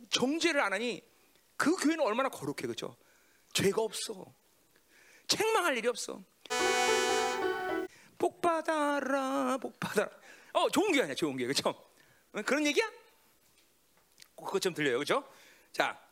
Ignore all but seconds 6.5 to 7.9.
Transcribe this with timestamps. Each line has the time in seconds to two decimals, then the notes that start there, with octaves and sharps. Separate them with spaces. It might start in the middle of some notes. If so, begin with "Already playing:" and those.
Already playing: B3 A4
6.60 F#4
6.65 G4
6.88 A4
7.09 G4
7.42 F#4
7.69 E4